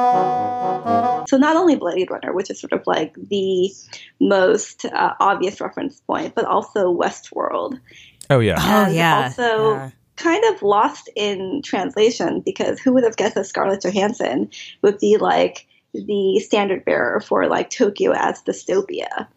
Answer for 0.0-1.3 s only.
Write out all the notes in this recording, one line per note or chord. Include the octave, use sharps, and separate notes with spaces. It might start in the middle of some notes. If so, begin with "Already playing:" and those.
Already playing: B3
D#3 F#3
G#2
D#3 F#3
G#2 A#3
B3
D#3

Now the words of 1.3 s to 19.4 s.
So, not only Blade Runner, which is sort of like the most uh, obvious reference point, but also Westworld. Oh yeah, Oh yeah. Also, yeah. kind of lost in translation because who would have guessed that Scarlett Johansson would be like the standard bearer for like Tokyo as dystopia?